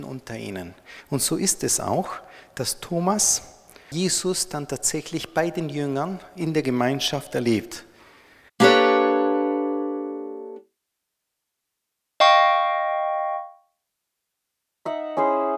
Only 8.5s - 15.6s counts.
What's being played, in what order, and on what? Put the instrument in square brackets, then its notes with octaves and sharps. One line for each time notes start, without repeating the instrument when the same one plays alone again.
[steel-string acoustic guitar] A#3 D4 G4 A4 B4 C#5
[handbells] D#5 F5 G5 C#6
[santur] D#4 E5 F#5
C#4 E4 G#4 C5